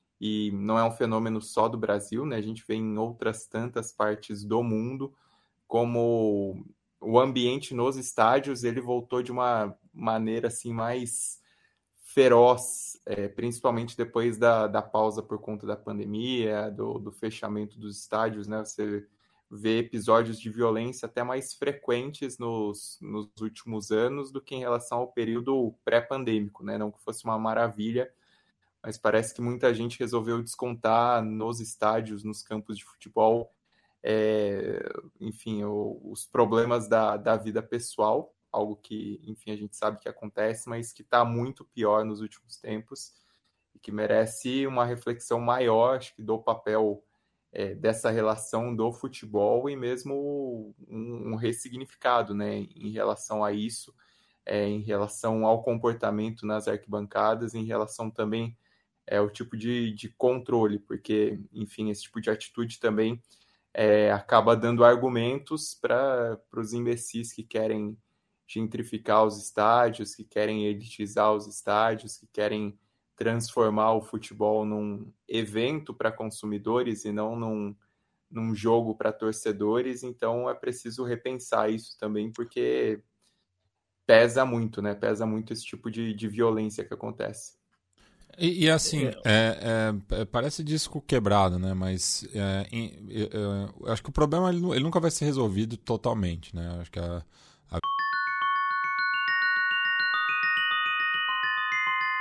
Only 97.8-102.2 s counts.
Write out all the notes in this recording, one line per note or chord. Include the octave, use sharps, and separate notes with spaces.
C#6
A6
F#6
C#7
C#6
A6
F#6
C#7
F#6
F7
A#6
F#6
F#6
F7
A#6
F#6
D#6
D#7
A#6
F#7
D#6
D#7
A#6
F#7
C6
A6
D#6
C7
C6
A6